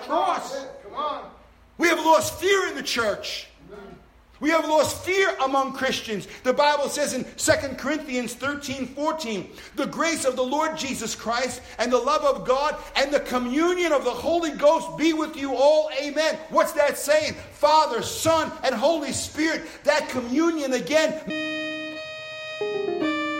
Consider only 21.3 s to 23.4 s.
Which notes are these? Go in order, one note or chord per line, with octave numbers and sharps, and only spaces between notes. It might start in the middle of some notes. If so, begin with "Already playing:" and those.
Already playing: D#4 D#5
D#5
G#4
G4
F4
D#4 D5